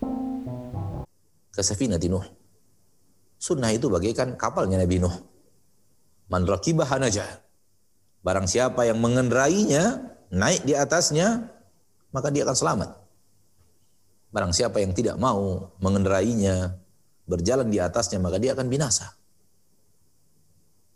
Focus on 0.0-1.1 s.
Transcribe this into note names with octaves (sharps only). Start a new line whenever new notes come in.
A#3 C4
B2
G2 E3
E1 C2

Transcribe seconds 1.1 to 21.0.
kasafinati Nuh. Sunnah itu bagaikan kapalnya Nabi Nuh. Man rakibaha najah. Barang siapa yang mengendarainya, naik di atasnya, maka dia akan selamat. Barang siapa yang tidak mau mengendarainya, berjalan di atasnya, maka dia akan binasa.